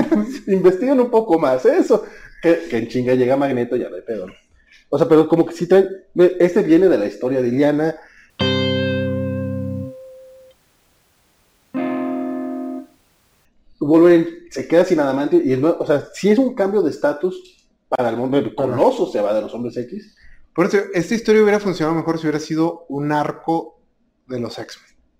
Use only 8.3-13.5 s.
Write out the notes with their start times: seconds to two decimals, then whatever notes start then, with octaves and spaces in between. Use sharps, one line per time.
8.41 G2 C3 C5
11.74 C4 D#4 F4